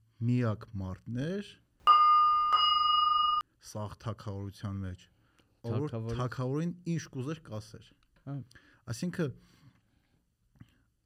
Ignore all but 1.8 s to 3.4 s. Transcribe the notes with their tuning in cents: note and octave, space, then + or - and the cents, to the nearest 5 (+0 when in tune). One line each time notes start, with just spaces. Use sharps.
D#6 -40
D#6 -5